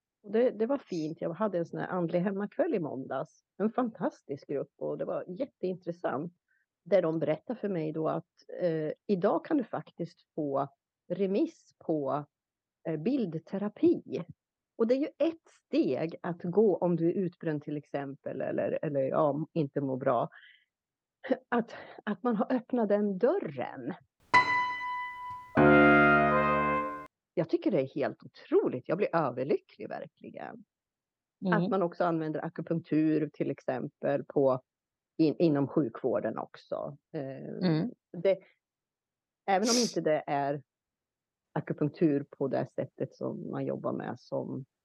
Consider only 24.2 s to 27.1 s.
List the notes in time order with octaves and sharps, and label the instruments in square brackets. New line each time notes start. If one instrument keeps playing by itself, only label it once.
[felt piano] B5 B6
[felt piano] D2 [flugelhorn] D#5 [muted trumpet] F5
[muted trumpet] C5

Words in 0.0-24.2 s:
och det, det var fint, jag hade en sån här andlig hemmakväll i måndags. En fantastisk grupp och det var jätteintressant. Där de berättade för mig då att eh, idag kan du faktiskt få remiss på bildterapi. Och det är ju ett steg att gå om du är utbränd till exempel eller, eller ja, inte mår bra. Att, att man har öppnat den dörren.